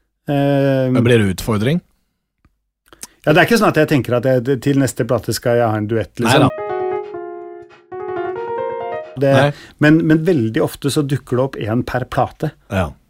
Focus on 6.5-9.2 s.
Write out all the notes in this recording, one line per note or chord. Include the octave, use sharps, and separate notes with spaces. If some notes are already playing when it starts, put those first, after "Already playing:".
Already playing: D#5
G#4
F#4
F#4
G#4
F4
F#4
G#4
F#4
F4
F#4
A#4
A#4
C5
C5
F5
D#5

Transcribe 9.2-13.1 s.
da, det. Men, men veldig ofte så dukker det opp én per plate. Ja.